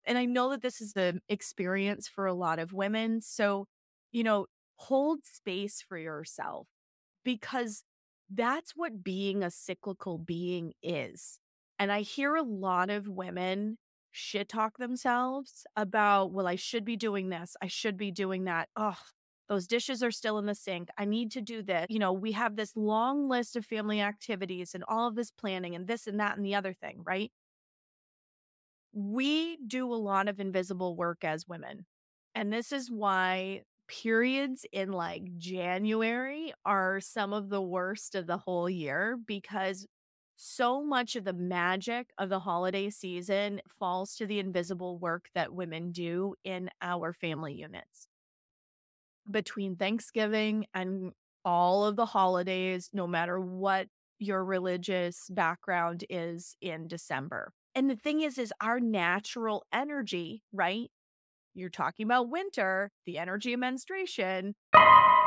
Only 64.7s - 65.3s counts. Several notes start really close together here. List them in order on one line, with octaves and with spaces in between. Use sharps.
D#5 B5 C6